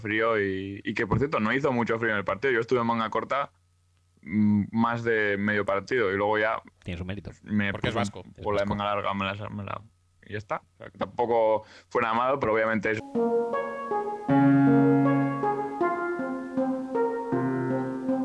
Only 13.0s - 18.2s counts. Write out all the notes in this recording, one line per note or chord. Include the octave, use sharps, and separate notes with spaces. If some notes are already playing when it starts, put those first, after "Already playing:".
Already playing: C#4
A#3
C#5
G#4
C#3 C#4
A#3
C#5
G#4
F4
C4
C4
A#4
C3 F4
C4
C4